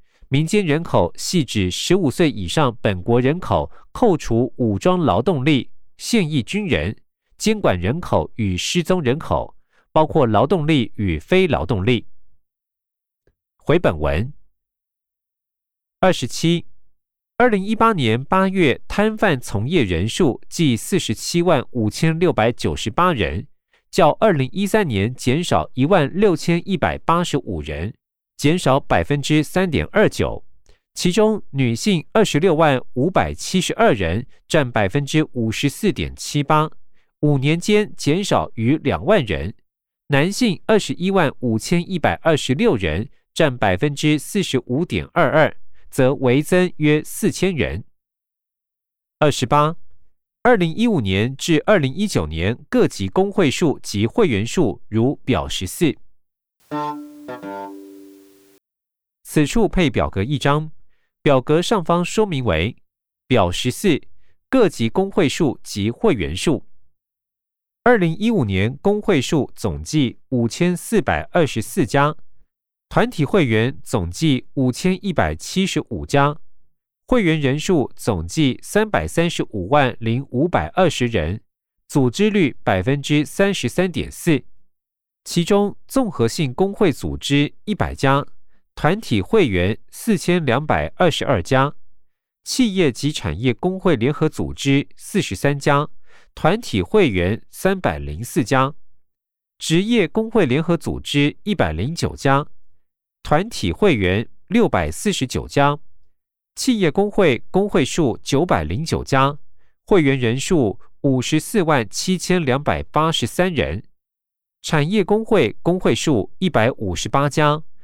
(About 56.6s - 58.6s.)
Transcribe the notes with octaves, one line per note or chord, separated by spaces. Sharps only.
D3
B2
G2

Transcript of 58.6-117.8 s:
此处配表格一张，表格上方说明为表十四各级工会数及会员数。二零一五年工会数总计五千四百二十四家，团体会员总计五千一百七十五家，会员人数总计三百三十五万零五百二十人，组织率百分之三十三点四。其中，综合性工会组织一百家，团体会员四千两百二十二家，企业及产业工会联合组织四十三家，团体会员三百零四家，职业工会联合组织一百零九家，团体会员六百四十九家，企业工会工会数九百零九家，会员人数五十四万七千两百八十三人。产业工会工会数一百五十八家，